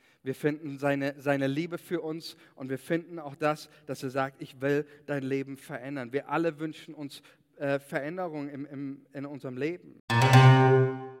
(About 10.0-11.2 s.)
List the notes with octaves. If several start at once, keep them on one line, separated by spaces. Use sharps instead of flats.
A#2
C3
C3